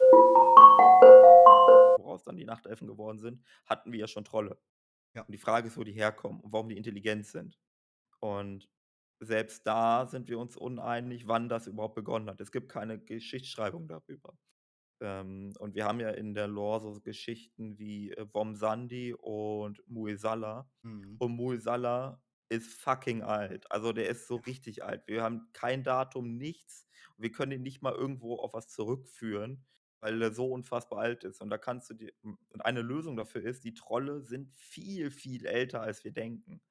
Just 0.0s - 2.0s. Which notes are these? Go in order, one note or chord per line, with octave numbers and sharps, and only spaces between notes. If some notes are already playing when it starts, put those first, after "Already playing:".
Already playing: C5
F4
A#5
C#6
F#5
C5
F5
C6
C5